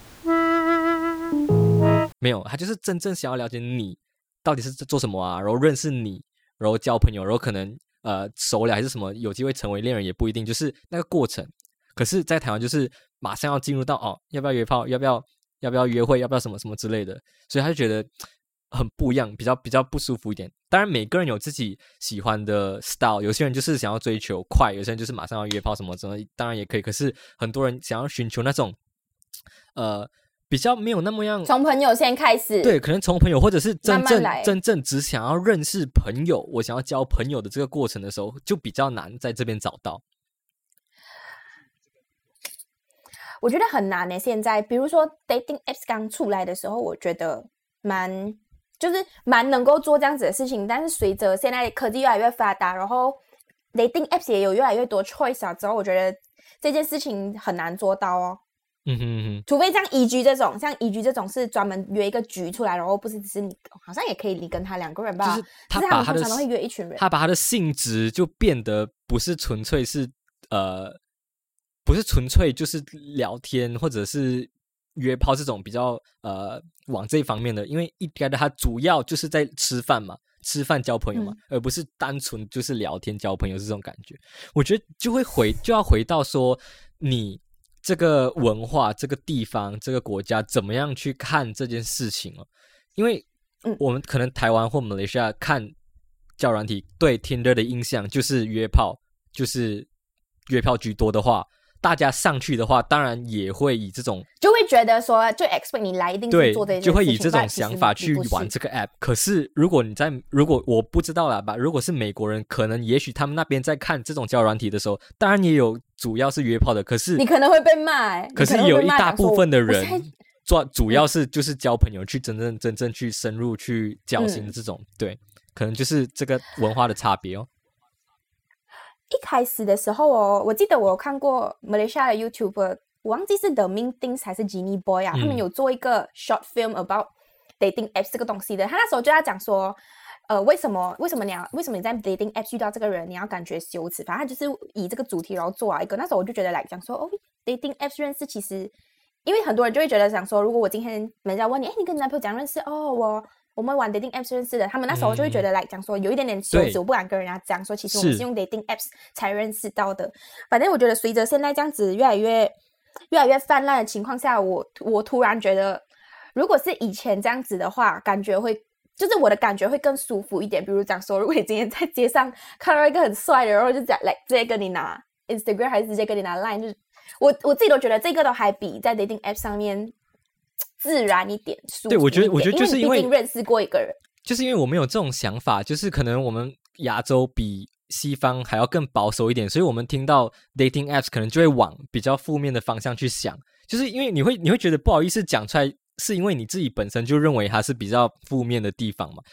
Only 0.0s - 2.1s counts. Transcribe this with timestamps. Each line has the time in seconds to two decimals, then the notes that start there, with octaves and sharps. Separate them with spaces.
0.24 E4
1.32 D4
1.49 A2 E3 G#4
1.79 E4 D#5 A#5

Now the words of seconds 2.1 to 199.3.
没有，他就是真正想要了解你到底是做什么啊，然后认识你，然后交朋友，然后可能。呃，熟了还是什么？有机会成为恋人也不一定，就是那个过程。可是，在台湾就是马上要进入到哦，要不要约炮？要不要？要不要约会？要不要什么什么之类的？所以他就觉得很不一样，比较比较不舒服一点。当然，每个人有自己喜欢的 style，有些人就是想要追求快，有些人就是马上要约炮什么什么，当然也可以。可是很多人想要寻求那种呃。比较没有那么样，从朋友先开始，对，可能从朋友或者是真正真正只想要认识朋友，我想要交朋友的这个过程的时候，就比较难在这边找到。我觉得很难呢。现在，比如说 dating apps 刚出来的时候，我觉得 蛮就是蛮能够做这样子的事情，但是随着现在科技越来越发达，然后 dating apps 也有越来越多 choice 啊，之后我觉得 这件事情很难做到哦。嗯哼哼，除非像宜居这种，像宜居这种是专门约一个局出来，然后不是只是你，好像也可以你跟他两个人吧。就是他把他的常常会约一群人，他把他的性质就变得不是纯粹是呃，不是纯粹就是聊天或者是约炮这种比较呃往这一方面的，因为一开始他主要就是在吃饭嘛，吃饭交朋友嘛，而不是单纯就是聊天交朋友这种感觉。我觉得就会回就要回到说你。这个文化、这个地方、这个国家怎么样去看这件事情哦？因为我们可能台湾或马来西亚看 教软体对 Tinder 的印象就是约炮，就是约炮居多的话。大家上去的话，当然也会以这种就会觉得说，就 expect 你来一定是做这就会以这种想法去玩这个 app。可是如果你在如果我不知道了吧，如果是美国人，可能也许他们那边在看这种交友软体的时候，当然也有主要是约炮的。可是你可能会被骂，可是有一大部分的人做主要是就是交朋友，去真正真正去深入去交心的这种，对，可能就是这个文化的差别哦。一开始的时候哦，我记得我有看过马来西亚的 YouTube，我忘记是 The Mean Things 还是 Genie Boy 啊，他们有做一个 short film about dating apps 这个东西的。他那时候就在讲说，呃，为什么为什么你要为什么你在 dating apps 遇到这个人，你要感觉羞耻？反正就是以这个主题然后做了一个。那时候我就觉得来讲说，哦，dating apps 认识其实，因为很多人就会觉得想说，如果我今天人家问你，哎，你跟你男朋友怎样认识？哦，我。我们玩 dating apps 认识的，他们那时候就会觉得来讲说有一点点羞耻，我不敢跟人家讲说，其实我们是用 dating apps 才认识到的。反正我觉得随着现在这样子越来越越来越泛滥的情况下，我我突然觉得，如果是以前这样子的话，感觉会就是我的感觉会更舒服一点。比如讲说，如果你今天在街上看到一个很帅的，然后就讲来直接跟你拿 Instagram，还是直接跟你拿 Line，就是 我我自己都觉得这个都还比在 dating app 上面。自然一点，舒服对我觉得，我觉得就是因为认识过一个人，就是因为我们有这种想法，就是可能我们亚洲比西方还要更保守一点，所以我们听到 dating apps 可能就会往比较负面的方向去想，就是因为你会你会觉得不好意思讲出来，是因为你自己本身就认为它是比较负面的地方嘛。